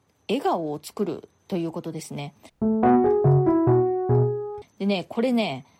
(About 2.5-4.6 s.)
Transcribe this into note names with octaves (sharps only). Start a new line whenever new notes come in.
A3
B3 F#4
G#4
C#3 F#4
E4
B2 F#4
B2 G#4